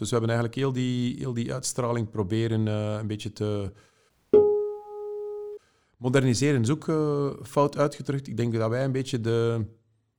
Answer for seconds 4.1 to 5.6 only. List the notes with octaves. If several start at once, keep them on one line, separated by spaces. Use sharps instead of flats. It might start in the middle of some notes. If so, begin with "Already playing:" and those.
G#4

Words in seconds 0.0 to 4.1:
Dus we hebben eigenlijk heel die, heel die uitstraling proberen eh, een beetje te